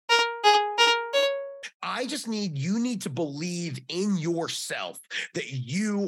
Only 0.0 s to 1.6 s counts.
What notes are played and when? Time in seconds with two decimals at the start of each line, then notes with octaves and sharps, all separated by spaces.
0.10 A#4
0.44 G#4
0.78 A#4
1.13 C#5